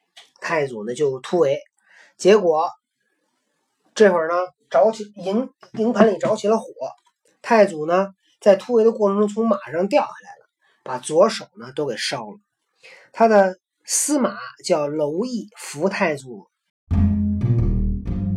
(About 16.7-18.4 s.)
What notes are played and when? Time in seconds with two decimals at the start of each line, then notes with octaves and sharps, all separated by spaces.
16.91 F2 G#3
17.41 A#2
17.58 D#1
18.06 G2 F3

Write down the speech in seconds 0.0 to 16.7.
太祖呢就突围，结果。这会儿呢，着起营营盘里着起了火。太祖呢，在突围的过程中从马上掉下来了，把左手呢都给烧了。他的司马叫娄毅扶太祖